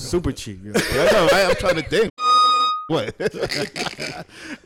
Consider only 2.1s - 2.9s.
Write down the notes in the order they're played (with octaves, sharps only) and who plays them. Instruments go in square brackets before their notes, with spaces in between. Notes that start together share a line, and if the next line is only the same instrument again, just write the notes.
[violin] D#6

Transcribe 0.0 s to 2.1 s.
super cheap. yeah. no, I, am trying to think.